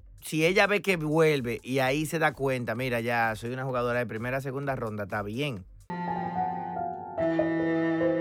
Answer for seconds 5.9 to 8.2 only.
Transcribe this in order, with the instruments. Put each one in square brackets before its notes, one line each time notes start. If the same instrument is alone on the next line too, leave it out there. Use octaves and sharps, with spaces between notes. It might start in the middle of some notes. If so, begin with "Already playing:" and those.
Already playing: [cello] F3 [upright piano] A5
[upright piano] G#5
G5
G#5
F#5
F5
[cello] E3 [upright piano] E5
[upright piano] D#5
B4
C5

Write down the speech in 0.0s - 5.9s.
si ella ve que vuelve y ahí se da cuenta, mira, ya soy una jugadora de primera, segunda ronda, está bien.